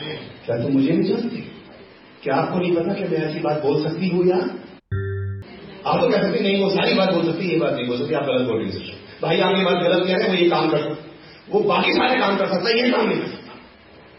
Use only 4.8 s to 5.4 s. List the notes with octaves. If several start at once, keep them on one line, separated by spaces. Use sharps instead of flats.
G2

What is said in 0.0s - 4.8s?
क्या तुम मुझे नहीं जानती क्या आपको नहीं पता कि मैं ऐसी बात बोल सकती हूँ या?